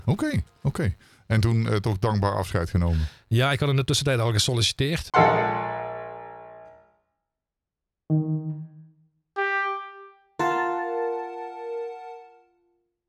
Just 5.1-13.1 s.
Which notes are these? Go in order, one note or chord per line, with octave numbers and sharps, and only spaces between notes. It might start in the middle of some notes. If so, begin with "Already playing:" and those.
A#1 G#3 A4 F5 F#5 C6
D#3
G4
F4 A#4 F#5 A5